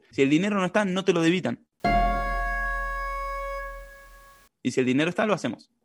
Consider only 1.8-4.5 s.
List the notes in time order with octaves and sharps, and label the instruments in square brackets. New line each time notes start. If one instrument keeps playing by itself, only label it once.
[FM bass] E1 [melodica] C#5 [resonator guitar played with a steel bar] F5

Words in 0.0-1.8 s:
Si el dinero no está, no te lo debitan.